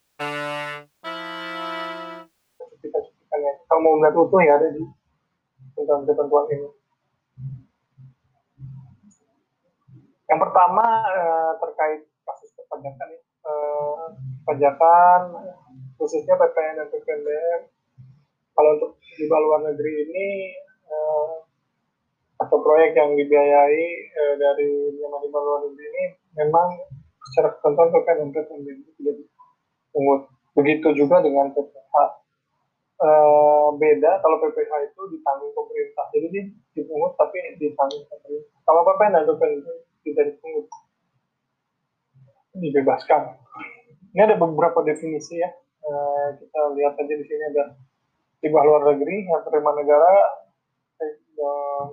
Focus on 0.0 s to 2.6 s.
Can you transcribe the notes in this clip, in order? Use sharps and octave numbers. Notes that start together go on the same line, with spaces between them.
D3
F3 E4